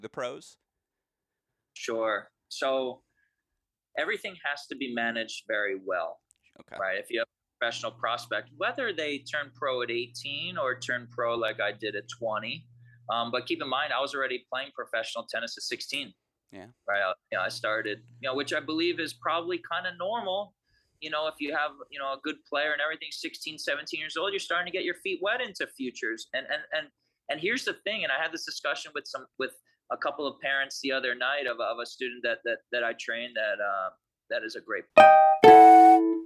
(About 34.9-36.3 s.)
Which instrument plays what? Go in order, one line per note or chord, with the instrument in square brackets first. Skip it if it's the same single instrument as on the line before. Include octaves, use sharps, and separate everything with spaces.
[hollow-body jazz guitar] D#5 G5
[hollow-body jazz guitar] E4 A4 [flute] F#5